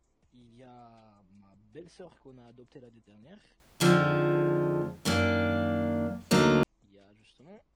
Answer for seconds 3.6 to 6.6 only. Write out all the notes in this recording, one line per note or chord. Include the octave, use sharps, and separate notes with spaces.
F2 D3 F3 G#3 D#4
F#2 D#3 A#3 D4
D2 D3 F#3 A#3 D#4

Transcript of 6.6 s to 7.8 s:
Il y a justement